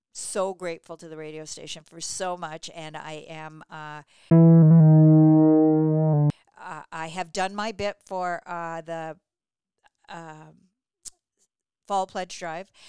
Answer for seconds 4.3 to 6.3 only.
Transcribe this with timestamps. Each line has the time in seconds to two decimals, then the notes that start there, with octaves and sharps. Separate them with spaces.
4.31 E3
4.62 D#3
4.71 E3
4.80 D#3
6.13 D3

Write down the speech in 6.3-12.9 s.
uh, I have done my bit for uh, the. Um, fall pledge drive